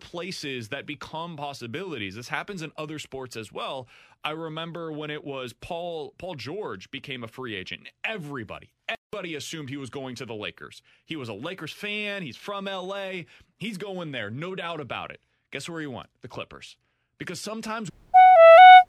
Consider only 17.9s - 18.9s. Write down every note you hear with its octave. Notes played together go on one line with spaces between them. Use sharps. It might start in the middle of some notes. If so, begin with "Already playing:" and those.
F#5
E5
F#5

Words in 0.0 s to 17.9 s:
places that become possibilities. This happens in other sports as well. I remember when it was Paul Paul George became a free agent. Everybody, Everybody assumed he was going to the Lakers. He was a Lakers fan. He's from LA. He's going there, no doubt about it. Guess where he went? The Clippers. Because sometimes